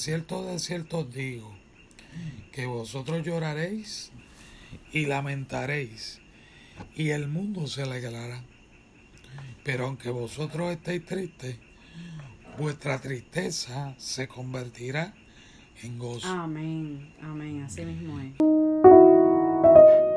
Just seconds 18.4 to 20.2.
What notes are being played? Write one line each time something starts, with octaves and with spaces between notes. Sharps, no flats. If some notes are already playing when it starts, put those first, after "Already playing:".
Already playing: D#4
F#4
E4
E5
D#5